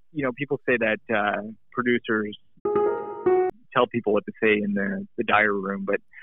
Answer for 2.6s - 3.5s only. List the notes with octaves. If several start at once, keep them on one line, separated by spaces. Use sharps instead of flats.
G#4
G#4
A#4
F#4